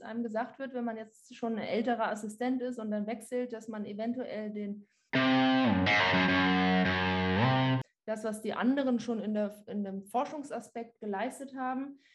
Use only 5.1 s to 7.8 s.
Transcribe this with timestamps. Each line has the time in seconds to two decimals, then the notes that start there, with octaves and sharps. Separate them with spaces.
5.15 C3
5.71 F#2
5.86 G#2
6.00 F#2
6.14 F#2
6.29 F#2
6.85 F#2
7.43 C3